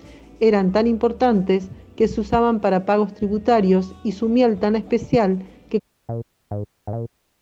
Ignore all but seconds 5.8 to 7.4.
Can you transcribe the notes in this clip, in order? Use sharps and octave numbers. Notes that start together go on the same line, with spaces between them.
A#2
G#2
G#2
A#2